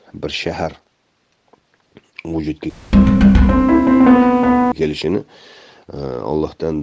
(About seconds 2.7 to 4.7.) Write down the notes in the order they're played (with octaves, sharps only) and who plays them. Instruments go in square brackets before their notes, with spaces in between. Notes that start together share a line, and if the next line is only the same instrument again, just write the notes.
[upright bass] G3 [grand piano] C4
[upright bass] F#3
G3
B3
[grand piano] C4 [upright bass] D4
[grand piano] E4
C4
C4
B3
B3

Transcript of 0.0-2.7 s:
bir shahar vujudga